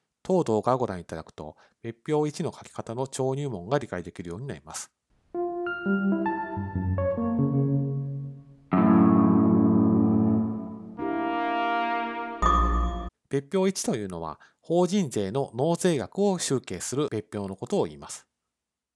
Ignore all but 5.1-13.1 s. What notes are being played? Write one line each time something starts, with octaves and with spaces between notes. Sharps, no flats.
F4
F6
G3
E4
A5
G2
F#2
C#5
A#3
C#3
C#3
F#2 A2
A#3 D4 E4 G4
A#1 F#3 F4 D6 D#6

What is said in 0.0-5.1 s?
当動画をご覧いただくと、別表1の書き方の超入門が理解できるようになります。